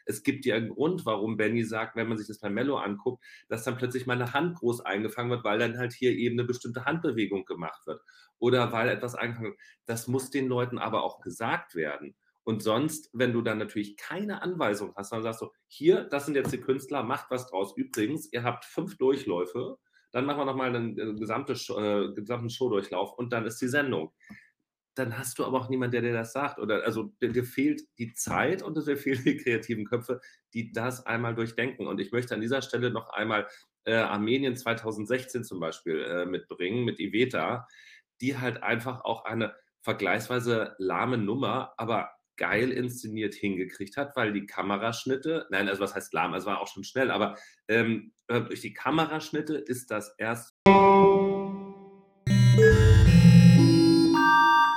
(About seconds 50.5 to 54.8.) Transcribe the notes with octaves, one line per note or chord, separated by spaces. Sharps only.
G3
B2 G3
A4 G#6
A#1 F#2 A2
B2 E3 F3
C#4 E4
A#5 D6 G6